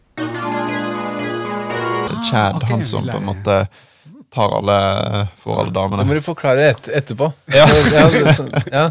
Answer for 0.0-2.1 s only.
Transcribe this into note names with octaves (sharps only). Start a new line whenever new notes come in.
A#2 D#4 F#4
D4 F4
G#3
F4 G#4
A#2 G#4 B4
G#3
A#2 G#4 B4
G#3
A#2 F#4 A#4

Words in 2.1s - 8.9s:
Chad, okay, han som på en måte tar alle for alle Det damene. må du forklare et, etterpå. Ja. ja, det, så, ja.